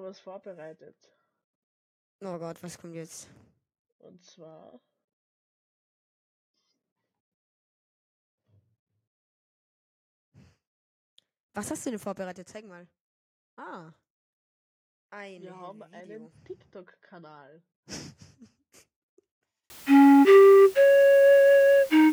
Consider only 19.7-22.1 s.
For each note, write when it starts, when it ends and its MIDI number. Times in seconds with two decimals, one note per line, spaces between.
19.88 20.25 61
20.26 20.65 67
20.76 21.82 73
21.91 22.08 63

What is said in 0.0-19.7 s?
was vorbereitet. Oh Gott, was kommt jetzt? Und zwar. Was hast du denn vorbereitet? Zeig mal. Ah. Ein Wir haben Video. einen TikTok-Kanal.